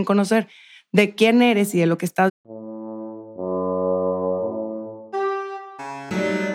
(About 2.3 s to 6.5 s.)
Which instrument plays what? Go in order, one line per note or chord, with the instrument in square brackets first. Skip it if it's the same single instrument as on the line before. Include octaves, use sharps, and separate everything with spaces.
[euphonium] A2
F#2
A2
[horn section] G4
[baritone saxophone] C#3
[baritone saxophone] F#3 [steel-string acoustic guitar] G3 A3 [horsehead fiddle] D#4 D5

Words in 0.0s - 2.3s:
conocer, de quién eres y de lo que estás